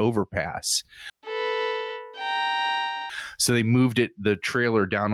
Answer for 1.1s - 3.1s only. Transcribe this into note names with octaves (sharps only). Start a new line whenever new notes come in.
A4 B4
G5 A#5